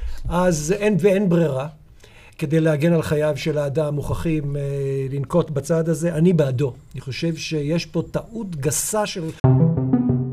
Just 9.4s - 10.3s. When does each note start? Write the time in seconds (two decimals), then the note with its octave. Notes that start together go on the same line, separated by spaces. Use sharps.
9.44 C3
9.60 E3
9.77 C3
9.93 B3
10.09 C3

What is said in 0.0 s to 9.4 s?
אז אין ואין ברירה. כדי להגן על חייו של האדם, מוכרחים אה, לנקוט בצעד הזה. אני בעדו. אני חושב שיש פה טעות גסה של